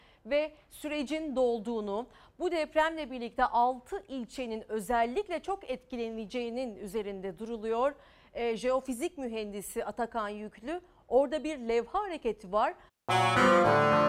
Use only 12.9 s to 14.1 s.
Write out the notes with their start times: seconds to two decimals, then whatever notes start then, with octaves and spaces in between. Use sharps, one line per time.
13.09 A#2 F#3
13.36 F3 G3 B3
13.64 A2 D3
13.91 F3 A3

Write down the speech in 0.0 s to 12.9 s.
ve sürecin dolduğunu, bu depremle birlikte 6 ilçenin özellikle çok etkileneceğinin üzerinde duruluyor. E, jeofizik mühendisi Atakan Yüklü Orada bir levha hareketi var.